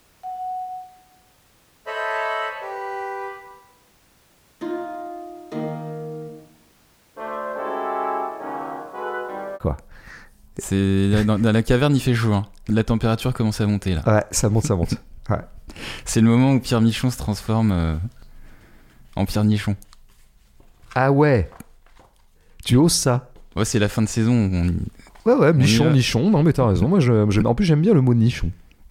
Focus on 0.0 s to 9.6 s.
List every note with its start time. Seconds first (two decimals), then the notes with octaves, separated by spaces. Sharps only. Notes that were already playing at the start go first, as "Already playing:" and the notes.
0.23 F#5
1.87 A4 C5 C#5 D#5 E5 B5
2.62 G4 B4
4.61 D#4 F4
5.52 D#3 A#3
7.16 D2 A3 D4 C5
7.55 G#3 C#4 E4 F#4 G4 A4
8.39 C#2 D#3 F#3 A#3 C#4
8.93 G#3 F#4 A4 B4
9.27 G#1 G3